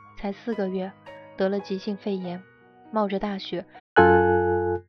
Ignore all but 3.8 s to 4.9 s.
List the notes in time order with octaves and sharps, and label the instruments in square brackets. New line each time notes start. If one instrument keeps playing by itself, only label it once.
[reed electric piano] F#2 F4 A4 G#5 F#6